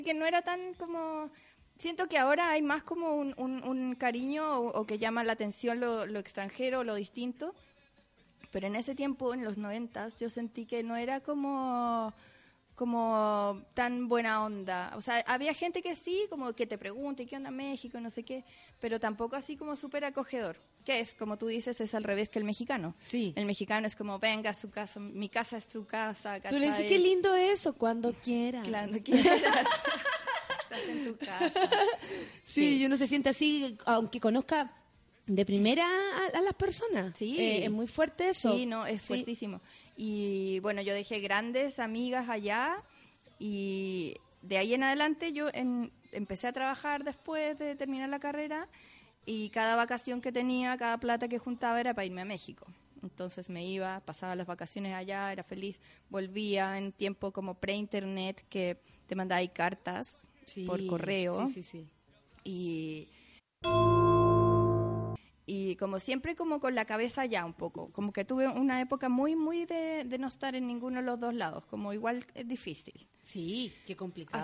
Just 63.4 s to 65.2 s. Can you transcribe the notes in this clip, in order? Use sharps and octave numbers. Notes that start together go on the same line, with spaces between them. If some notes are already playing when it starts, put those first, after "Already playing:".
A1 F4 E5 C6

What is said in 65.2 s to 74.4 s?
y como siempre como con la cabeza ya un poco, como que tuve una época muy, muy de, de no estar en ninguno de los dos lados, como igual es difícil. Sí, qué complicado